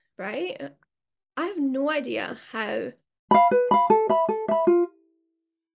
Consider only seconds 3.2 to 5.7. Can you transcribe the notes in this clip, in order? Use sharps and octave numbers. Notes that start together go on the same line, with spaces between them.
F5 B5
B4
F5 B5
A4
E5 B5
A4
E5 B5
F4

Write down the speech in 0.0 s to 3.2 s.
right? I have no idea how